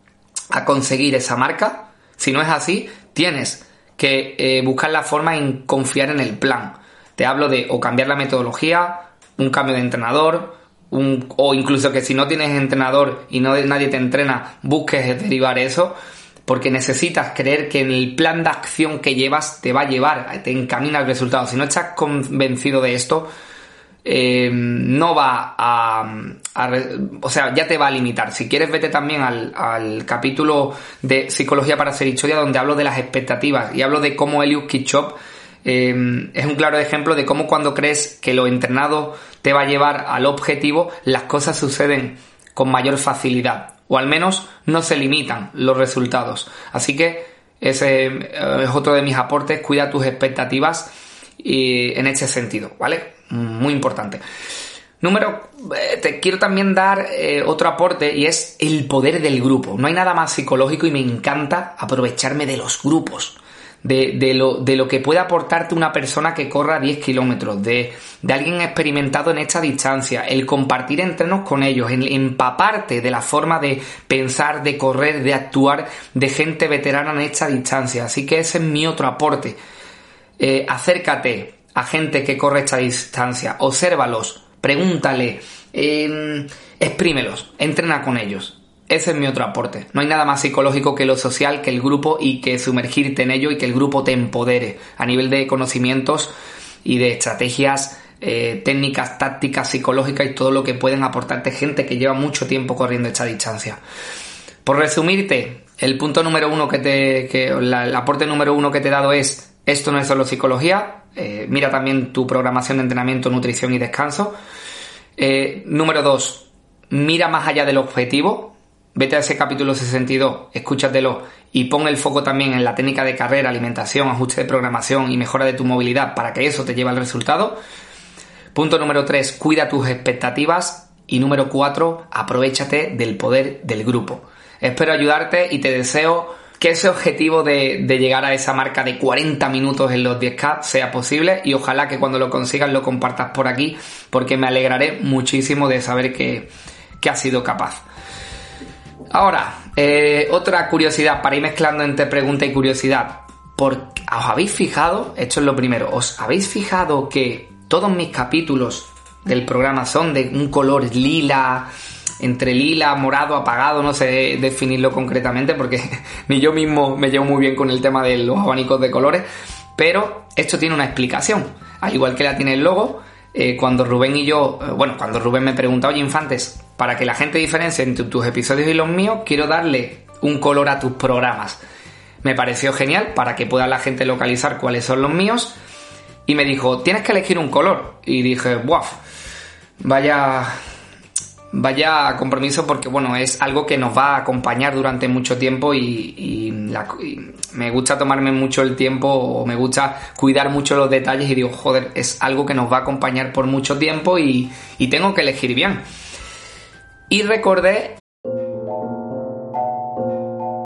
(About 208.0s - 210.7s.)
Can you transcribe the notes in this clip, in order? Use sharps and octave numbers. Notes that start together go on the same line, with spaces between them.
A#2 A#3 C5
A2 A3
D#5 F#5 A5
A#2 A#3
C3 C4 C5
D#5 F#5 A5
A#2 A#3 C5
D#5 F#5 A5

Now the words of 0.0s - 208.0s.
a conseguir esa marca? Si no es así, tienes que eh, buscar la forma en confiar en el plan. Te hablo de o cambiar la metodología, un cambio de entrenador, o incluso que si no tienes entrenador y no, nadie te entrena, busques derivar eso, porque necesitas creer que en el plan de acción que llevas te va a llevar, te encamina al resultado. Si no estás convencido de esto, eh, no va a, O sea, ya te va a limitar. Si quieres, vete también al, capítulo de Psicología para ser historia, donde hablo de las expectativas y hablo de cómo Eliud Kitchop Em, es un claro ejemplo de cómo cuando crees que lo entrenado te va a llevar al objetivo, las cosas suceden con mayor facilidad. O al menos no se limitan los resultados. Así que ese eh, es otro de mis aportes. Cuida tus expectativas en este sentido, ¿vale? Muy importante. Número, eh, te quiero también dar eh, otro aporte y es el poder del grupo. No hay nada más psicológico y me encanta aprovecharme de los grupos de, lo, de lo que puede aportarte una persona que corra 10 kilómetros, de, de alguien experimentado en esta distancia, el compartir entrenos con ellos, el empaparte de la forma de pensar, de correr, de actuar de gente veterana en esta distancia. Así que ese es mi otro aporte. Eh, acércate a gente que corre esta distancia, obsérvalos, pregúntale, eh, exprímelos, entrena con ellos. Ese es mi otro aporte. No hay nada más psicológico que lo social, que el grupo y que sumergirte en ello y que el grupo te empodere a nivel de conocimientos y de estrategias eh, técnicas, tácticas, psicológicas y todo lo que pueden aportarte gente que lleva mucho tiempo corriendo esta distancia. Por resumirte, el punto número uno que te. Que, el aporte número uno que te he dado es. Esto no es solo psicología. Eh, mira también tu programación de entrenamiento, nutrición y descanso. Eh, número dos. Mira más allá del objetivo. Vete a ese capítulo 62, escúchatelo y pon el foco también en la técnica de carrera, alimentación, ajuste de programación y mejora de tu movilidad para que eso te lleve al resultado. Punto número 3, cuida tus expectativas. Y número 4, aprovechate del poder del grupo. Espero ayudarte y te deseo que ese objetivo de, llegar a esa marca de 40 minutos en los 10K sea posible y ojalá que cuando lo consigas lo compartas por aquí porque me alegraré muchísimo de saber que, que has sido capaz. Ahora, eh, otra curiosidad para ir mezclando entre pregunta y curiosidad. ¿Os habéis fijado? Esto es lo primero. ¿Os habéis fijado que todos mis capítulos del programa son de un color lila, entre lila, morado, apagado, no sé definirlo concretamente porque ni yo mismo me llevo muy bien con el tema de los abanicos de colores, pero esto tiene una explicación, al igual que la tiene el logo. Eh, cuando Rubén y yo, eh, bueno, cuando Rubén me pregunta, oye Infantes, para que la gente diferencie entre tus episodios y los míos, quiero darle un color a tus programas. Me pareció genial para que pueda la gente localizar cuáles son los míos y me dijo, tienes que elegir un color. Y dije, ¡buah! Vaya. Vaya compromiso porque bueno, es algo que nos va a acompañar durante mucho tiempo y, me gusta tomarme mucho el tiempo o me gusta cuidar mucho los detalles y digo, joder, es algo que nos va a acompañar por mucho tiempo y, y tengo que elegir bien. Y recordé